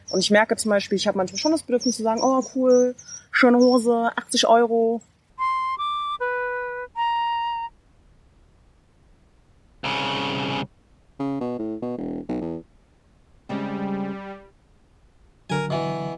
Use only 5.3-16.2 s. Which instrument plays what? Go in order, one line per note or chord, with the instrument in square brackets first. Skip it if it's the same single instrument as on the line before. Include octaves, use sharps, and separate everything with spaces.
[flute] C6
D6
B4
A#5
[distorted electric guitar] C2 C#3
[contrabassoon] C#3
B2
A2
B2
E1
B1
E2
[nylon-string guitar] C#3 G#3 C4 [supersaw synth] G3
[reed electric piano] D3 F#3 [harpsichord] A#4 G#5
[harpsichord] B2 E3